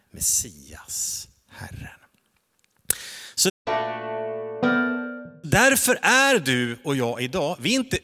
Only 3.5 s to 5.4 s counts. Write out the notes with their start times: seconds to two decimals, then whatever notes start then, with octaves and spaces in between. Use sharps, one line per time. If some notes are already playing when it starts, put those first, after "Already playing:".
3.67 A#2 A3 D4 F#4 B4
4.63 B3 A#4 C5 D5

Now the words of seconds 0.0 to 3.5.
Messias, Herren. Så